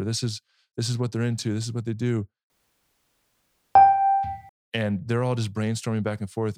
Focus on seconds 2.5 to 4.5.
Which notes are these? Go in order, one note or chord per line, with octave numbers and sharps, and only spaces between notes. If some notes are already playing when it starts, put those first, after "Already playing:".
G5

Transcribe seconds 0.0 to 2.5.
This is this is what they're into. This is what they do.